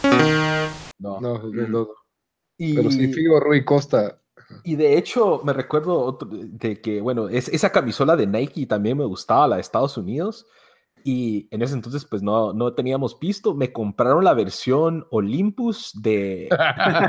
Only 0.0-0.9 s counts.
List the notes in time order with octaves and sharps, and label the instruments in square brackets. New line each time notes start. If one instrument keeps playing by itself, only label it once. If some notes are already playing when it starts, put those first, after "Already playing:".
[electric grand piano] C#4
B2
D#3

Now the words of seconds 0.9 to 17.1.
No, 2002. Y, Pero sí, Figo, Rui Costa. Y de hecho, me recuerdo de que, bueno, esa camisola de Nike también me gustaba, la de Estados Unidos. Y en ese entonces, pues no, no teníamos pisto. Me compraron la versión Olympus de.